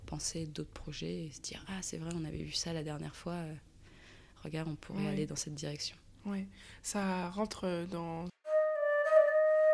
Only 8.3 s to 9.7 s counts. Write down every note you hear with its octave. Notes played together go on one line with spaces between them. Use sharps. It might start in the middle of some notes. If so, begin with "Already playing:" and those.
D#5
D5
D#5
D5
D#5